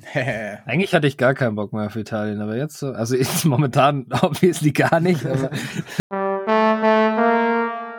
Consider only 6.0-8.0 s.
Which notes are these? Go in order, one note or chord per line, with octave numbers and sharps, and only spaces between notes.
G3
A3
A3
A#3